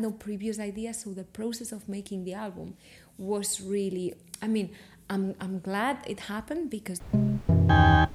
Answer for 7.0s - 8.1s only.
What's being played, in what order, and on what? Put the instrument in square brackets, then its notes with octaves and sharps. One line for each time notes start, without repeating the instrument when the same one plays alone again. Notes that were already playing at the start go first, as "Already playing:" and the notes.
[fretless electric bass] C3 G#3
[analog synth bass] F#2 [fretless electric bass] B2 E3
[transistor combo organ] D#2 G5 G#5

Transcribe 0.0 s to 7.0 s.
no previous idea. So the process of making the album was really, I mean, I'm, I'm glad it happened because